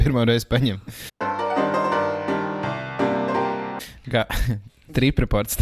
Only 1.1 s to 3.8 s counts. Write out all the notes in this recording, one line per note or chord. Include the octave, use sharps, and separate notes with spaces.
G2 A4 C5
A#4 D5
F#5
D#3 G3 D4 C5 D#5
C5 D#5
C5
G2 A#4 D5
D#3 G3 D4
C2
C3 G3 A#3 D4
C5
C2 G4 A#4